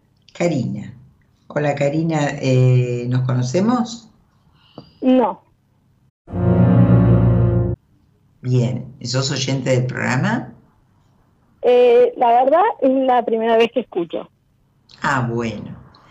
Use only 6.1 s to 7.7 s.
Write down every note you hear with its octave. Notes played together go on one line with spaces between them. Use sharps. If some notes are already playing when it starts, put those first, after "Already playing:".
B1 F#2 A#2 F3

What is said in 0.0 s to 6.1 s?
Karina. Hola Karina, eh, ¿nos conocemos? No.